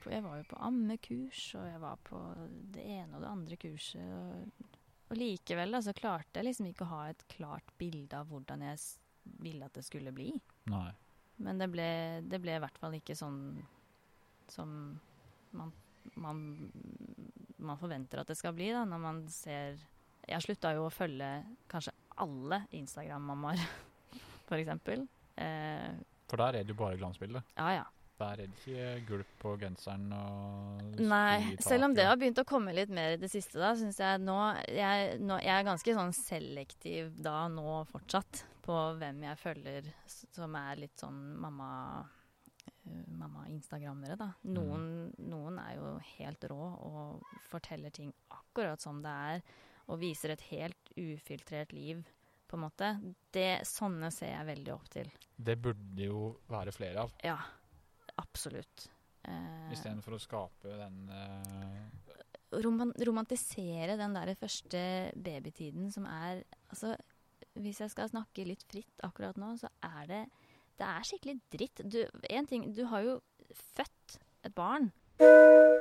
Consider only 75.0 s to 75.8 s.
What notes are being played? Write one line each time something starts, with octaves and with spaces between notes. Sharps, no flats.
D#4 B4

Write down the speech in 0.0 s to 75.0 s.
på, jeg var jo på ammekurs, og jeg var på det ene og det andre kurset. Og, og likevel da, så klarte jeg liksom ikke å ha et klart bilde av hvordan jeg ville at det skulle bli. Nei. Men det ble, det ble i hvert fall ikke sånn som man, man, man forventer at det skal bli, da, når man ser Jeg slutta jo å følge kanskje alle Instagram-mammaer, for eksempel. Eh, For der er det jo bare glansbildet ja ja. Der er det ikke gulp på genseren og Nei, selv om det har begynt å komme litt mer i det siste, da, syns jeg nå jeg, nå jeg er ganske sånn selektiv da nå fortsatt på hvem jeg følger som er litt sånn mamma eh, Mamma-instagrammere, da. Noen, noen er jo helt rå og forteller ting akkurat som det er, og viser et helt ufiltrert liv, på en måte. Det, sånne ser jeg veldig opp til. Det burde jo være flere av, Ja, absolutt. Eh, istedenfor å skape den eh, roman romantisere den der første babytiden som er Altså, hvis jeg skal snakke litt fritt akkurat nå, så er det Det er skikkelig dritt. Du, en ting, du har jo født et barn.